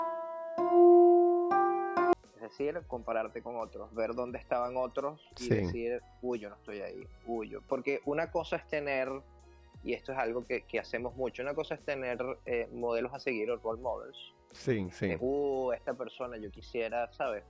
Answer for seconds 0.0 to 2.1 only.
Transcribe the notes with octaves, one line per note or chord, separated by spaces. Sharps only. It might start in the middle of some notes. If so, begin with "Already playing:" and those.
Already playing: E4
F4
G4
F4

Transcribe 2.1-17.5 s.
Es decir, compararte con otros, ver dónde estaban otros y decir, uy, yo no estoy ahí, uy, yo. Porque una cosa es tener, y esto es algo que, que hacemos mucho, una cosa es tener eh, modelos a seguir o role models. Sí, sí. uh, esta persona yo quisiera, ¿sabes?